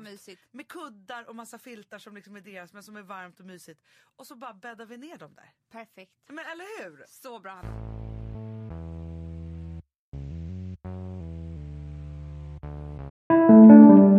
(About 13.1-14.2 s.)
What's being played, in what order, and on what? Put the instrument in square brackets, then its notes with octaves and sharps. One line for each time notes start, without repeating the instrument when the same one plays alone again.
[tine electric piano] E4
A3
D4
G3